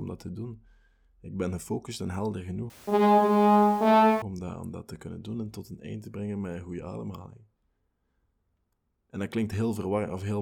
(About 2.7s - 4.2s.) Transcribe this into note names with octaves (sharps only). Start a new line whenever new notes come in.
G#3
G#3
A3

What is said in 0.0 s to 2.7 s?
om dat te doen. Ik ben gefocust en helder genoeg